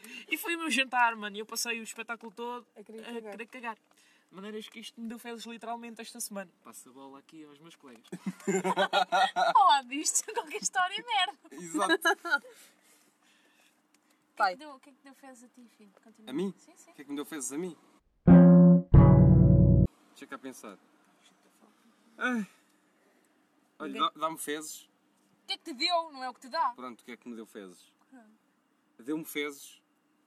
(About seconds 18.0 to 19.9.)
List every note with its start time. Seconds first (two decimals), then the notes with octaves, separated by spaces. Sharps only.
18.27 F3 C4 C#4
18.94 A#1 F#2 C#3 E3